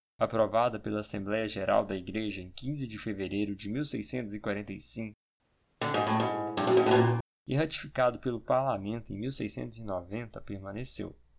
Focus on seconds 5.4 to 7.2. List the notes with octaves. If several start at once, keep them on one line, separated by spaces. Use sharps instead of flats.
D3
G#2
A2
G#2
G2
F#2
G#2
A2
B2
A#2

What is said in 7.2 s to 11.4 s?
e ratificado pelo Parlamento em 1690, permaneceu.